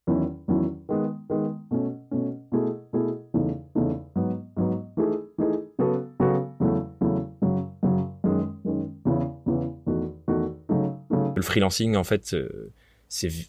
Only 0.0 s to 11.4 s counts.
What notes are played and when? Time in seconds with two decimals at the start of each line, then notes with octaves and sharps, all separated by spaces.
0.07 E2 D#3 F#3 C#4 E4
0.48 E2 D#3 F#3 C#4 E4
0.89 D#3 G#3 B3
1.30 D#3 G#3 B3
1.71 B2 A3 C#4
2.11 B2 A3 C#4
2.52 B2 A3 E4 G#4
2.93 B2 A3 E4 G#4
3.34 E2 C#3 E3 A3 D#4
3.75 E2 C#3 E3 A3 D#4
4.16 G#2 F#3 B3
4.57 G#2 F#3 B3
4.97 E3 A3 D#4 G#4
5.38 E3 A3 D#4 G#4
5.79 C#3 F#3 B3 F#4 A4
6.20 C#3 F#3 B3 F#4 A4
6.60 E2 C#3 F#3 A3 E4
7.01 E2 C#3 F#3 A3 E4
7.42 F#2 C#3 F#3
7.83 F#2 C#3 F#3
8.24 F#2 D#3 G#3 C#4
8.65 F#2 D#3 G#3 C#4
9.05 E2 C#3 E3 B3 E4
9.46 E2 C#3 E3 B3 E4
9.87 E2 D#3 A3 D#4 F#4
10.28 E2 D#3 A3 D#4 F#4
10.69 C#3 F#3 A3 D#4
11.10 C#3 F#3 A3 D#4